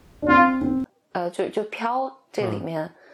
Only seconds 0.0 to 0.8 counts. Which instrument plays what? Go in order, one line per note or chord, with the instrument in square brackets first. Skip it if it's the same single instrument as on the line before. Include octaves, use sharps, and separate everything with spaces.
[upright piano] D4
[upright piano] C4 [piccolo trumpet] F4
[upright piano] C4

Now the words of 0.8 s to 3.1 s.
呃，就就飘这里面，